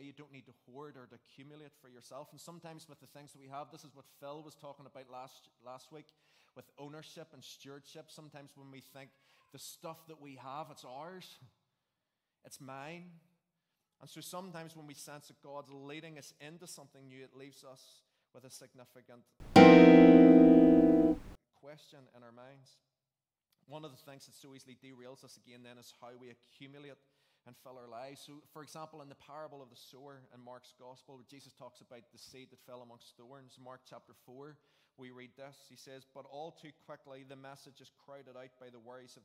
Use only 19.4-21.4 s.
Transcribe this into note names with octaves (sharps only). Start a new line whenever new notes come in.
F3 B3 C4 D#4 E4 A#4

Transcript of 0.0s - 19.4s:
You don't need to hoard or to accumulate for yourself. And sometimes with the things that we have, this is what Phil was talking about last, last week with ownership and stewardship. Sometimes when we think the stuff that we have, it's ours, it's mine. And so sometimes when we sense that God's leading us into something new, it leaves us with a significant